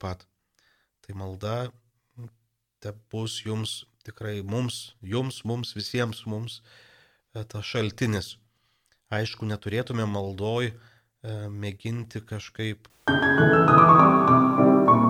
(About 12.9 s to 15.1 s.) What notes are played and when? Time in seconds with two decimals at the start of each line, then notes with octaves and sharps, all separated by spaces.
13.08 C#3 G6
13.22 G#6
13.38 E3 A3 F#6
13.53 E6
13.68 E3 D#6
13.78 D6
13.89 C#6
13.98 G3 C4 D6
14.28 C3 D6
14.58 D#3 G3 C4 E4
14.87 A#2 C#6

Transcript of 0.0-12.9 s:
pat. Tai malda te bus jums tikrai mums, jums, mums, visiems mums e, tas šaltinis. Aišku, neturėtume maldoj e, mėginti kažkaip